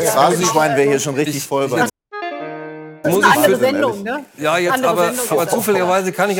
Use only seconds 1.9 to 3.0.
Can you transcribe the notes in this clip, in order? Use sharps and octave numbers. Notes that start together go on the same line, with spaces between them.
G#4
F4
D4
D#3